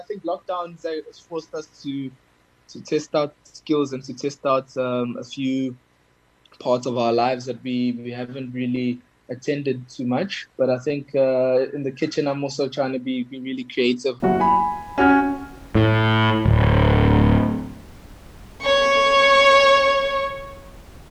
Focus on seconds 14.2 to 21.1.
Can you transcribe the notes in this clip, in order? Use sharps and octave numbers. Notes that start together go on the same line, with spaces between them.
F#1 F#4
G#5 B5
C#4 F#4 F6 G#6
A2
D1
C#5 C#6